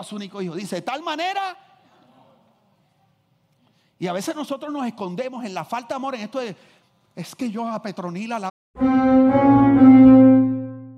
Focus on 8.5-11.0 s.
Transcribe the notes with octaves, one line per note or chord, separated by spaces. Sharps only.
C4
A#2 C#4
C4